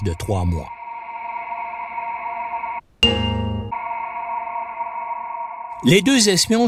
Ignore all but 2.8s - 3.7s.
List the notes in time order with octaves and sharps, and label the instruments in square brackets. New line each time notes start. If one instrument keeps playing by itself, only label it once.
[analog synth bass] D#2 [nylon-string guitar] G#2 A#3 [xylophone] F7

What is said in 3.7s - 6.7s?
Les deux espions